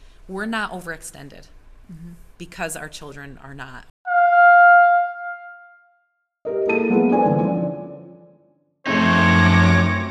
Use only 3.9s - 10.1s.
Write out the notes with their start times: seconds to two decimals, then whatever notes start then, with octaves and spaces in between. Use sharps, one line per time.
4.08 F5
6.45 G4 A#4 D#5
6.67 A#3 E4 G#4 A4 A5 D#7
6.89 F#3 G#3 B3 F4 G#4 B4
7.10 D4 F4 A4 C5 D5 G#5
7.24 D3 E3
7.39 F3 C#4 D5
8.87 F#2 F3 A3 C4 D#4 C#5 D6 A#6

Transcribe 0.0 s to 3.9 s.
we're not overextended because our children are not